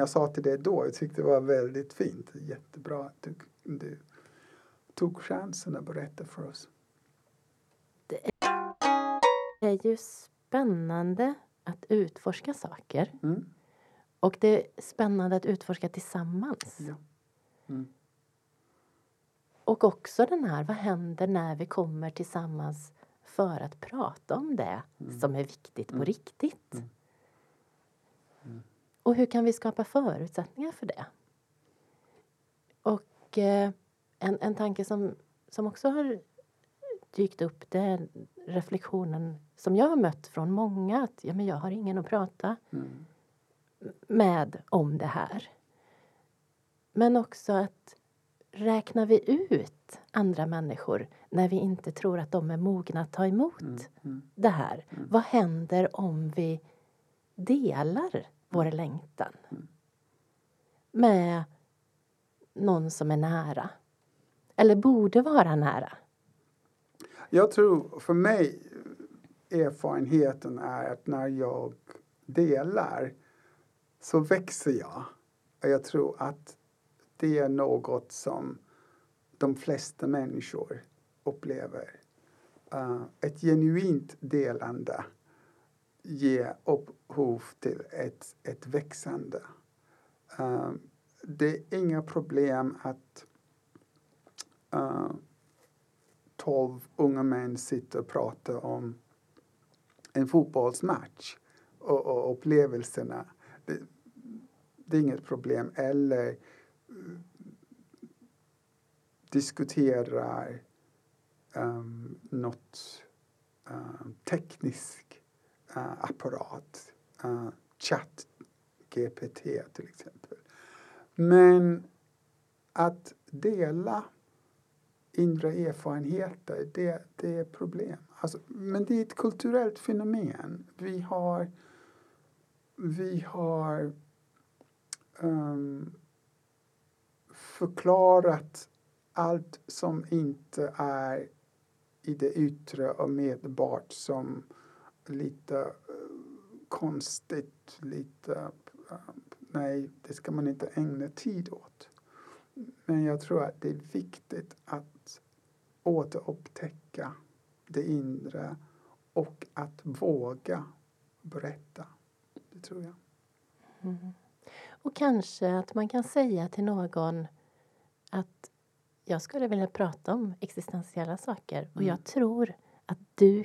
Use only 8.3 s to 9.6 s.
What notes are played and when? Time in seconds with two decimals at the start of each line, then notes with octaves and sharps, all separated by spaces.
8.42 G3 F4 F#4
8.82 C#4 D#4 G#4
9.23 B4 C#5 A#5